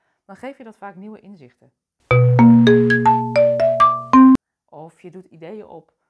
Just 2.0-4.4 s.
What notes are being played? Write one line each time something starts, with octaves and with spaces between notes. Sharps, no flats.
B2
A#3
G#4
G#6
A5
D5
E5
D6
C4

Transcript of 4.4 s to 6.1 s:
Of je doet ideeën op